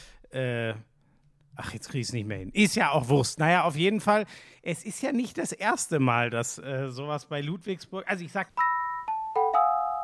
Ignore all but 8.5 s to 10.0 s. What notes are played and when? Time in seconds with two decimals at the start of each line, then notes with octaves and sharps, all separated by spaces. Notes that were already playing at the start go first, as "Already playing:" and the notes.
8.57 B5 E6 A#6
9.08 A5
9.36 A4 F#5 G5 B5
9.54 F5 F#5 G#5 D#6 E6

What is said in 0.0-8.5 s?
äh, äh, Ach, jetzt kriege ich es nicht mehr hin. Ist ja auch Wurst. Naja, auf jeden Fall. Es ist ja nicht das erste Mal, dass äh, sowas bei Ludwigsburg, also ich sag